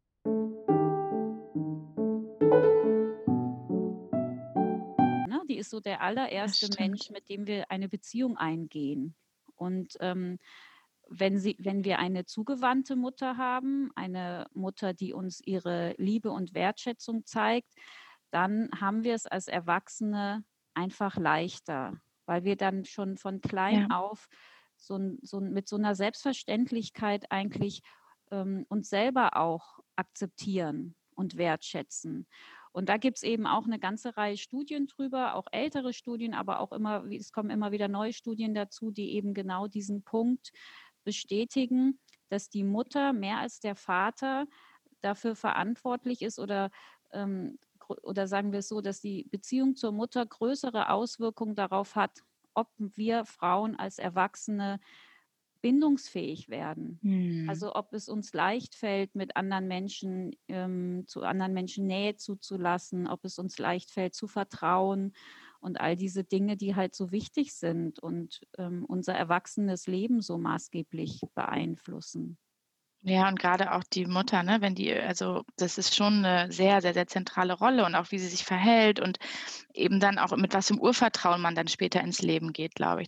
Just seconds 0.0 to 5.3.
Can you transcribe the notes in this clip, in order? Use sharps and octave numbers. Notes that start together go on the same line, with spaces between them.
A3
D#3 G4
A3
D#3
A3
D#3 A4
B4
A4
A3
B2
F#3 A3
B2 E5
F#3 A3 G5
B2 G5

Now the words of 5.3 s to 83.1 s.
Ne? Die ist so der allererste Mensch, mit dem wir eine Beziehung eingehen. Und ähm, wenn, sie, wenn wir eine zugewandte Mutter haben, eine Mutter, die uns ihre Liebe und Wertschätzung zeigt, dann haben wir es als Erwachsene einfach leichter, weil wir dann schon von klein ja. auf so, so, mit so einer Selbstverständlichkeit eigentlich ähm, uns selber auch akzeptieren und wertschätzen. Und da gibt es eben auch eine ganze Reihe Studien drüber, auch ältere Studien, aber auch immer, es kommen immer wieder neue Studien dazu, die eben genau diesen Punkt bestätigen, dass die Mutter mehr als der Vater dafür verantwortlich ist oder, ähm, oder sagen wir es so, dass die Beziehung zur Mutter größere Auswirkungen darauf hat, ob wir Frauen als Erwachsene bindungsfähig werden. Hm. Also ob es uns leicht fällt, mit anderen Menschen, ähm, zu anderen Menschen Nähe zuzulassen, ob es uns leicht fällt, zu vertrauen und all diese Dinge, die halt so wichtig sind und ähm, unser erwachsenes Leben so maßgeblich beeinflussen. Ja, und gerade auch die Mutter, ne, wenn die, also das ist schon eine sehr, sehr, sehr zentrale Rolle und auch wie sie sich verhält und eben dann auch mit was für Urvertrauen man dann später ins Leben geht, glaube ich.